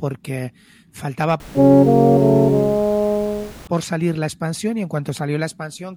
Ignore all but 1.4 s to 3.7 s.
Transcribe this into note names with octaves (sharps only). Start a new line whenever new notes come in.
C#3 F#3 C#4
A#3
A3
G#3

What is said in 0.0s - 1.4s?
porque faltaba